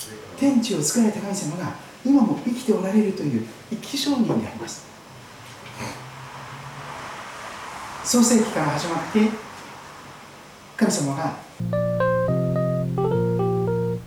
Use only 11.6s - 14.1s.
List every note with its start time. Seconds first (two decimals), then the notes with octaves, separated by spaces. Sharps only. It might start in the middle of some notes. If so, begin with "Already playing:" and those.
Already playing: A#2 F3
11.73 D5
12.00 C5
12.28 C3 F3 D#5
12.56 D#5
12.98 G4
13.04 A4
13.11 A#2 F3 A#4
13.39 G4
13.68 A#4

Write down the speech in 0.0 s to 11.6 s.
天地を作られた神様が今も生きておられるという生き証人であります。創世紀から始まって神様が